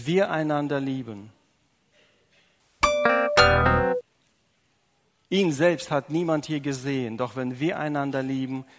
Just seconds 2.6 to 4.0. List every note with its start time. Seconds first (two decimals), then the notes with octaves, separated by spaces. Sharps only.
2.83 B3 D5 D6
3.05 A#3 C4
3.37 D#1 G3 B3 F6
3.66 F#3 C4 B4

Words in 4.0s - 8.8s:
ihn selbst hat niemand hier gesehen, doch wenn wir einander lieben,